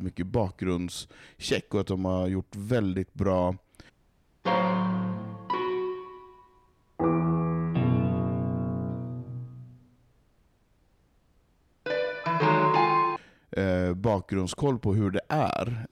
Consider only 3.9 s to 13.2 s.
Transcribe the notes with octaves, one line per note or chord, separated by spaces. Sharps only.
A2 F#3 C5 F5 A#5
F#4 B5
E2 B4 D6
F#1 B2
B4 D5
E3
D#3 F#3 G#3 A4 A#5
F4 G5 G#5 C6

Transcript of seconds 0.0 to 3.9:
mycket bakgrundscheck och att de har gjort väldigt bra